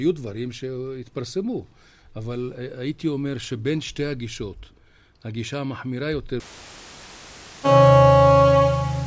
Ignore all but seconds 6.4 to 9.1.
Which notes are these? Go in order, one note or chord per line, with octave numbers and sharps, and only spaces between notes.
D#2 C3 D#3 C#4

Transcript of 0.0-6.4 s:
היו דברים שהתפרסמו, אבל אה, הייתי אומר שבין שתי הגישות, הגישה המחמירה יותר